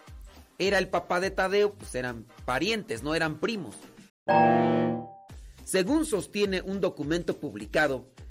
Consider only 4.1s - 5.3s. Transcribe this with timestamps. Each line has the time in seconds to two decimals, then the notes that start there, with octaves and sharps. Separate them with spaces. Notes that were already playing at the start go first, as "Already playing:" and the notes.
4.29 D#2 A#2 E3 D5 G5 A#5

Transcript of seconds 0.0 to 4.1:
era el papá de Tadeo, pues eran parientes, no eran primos.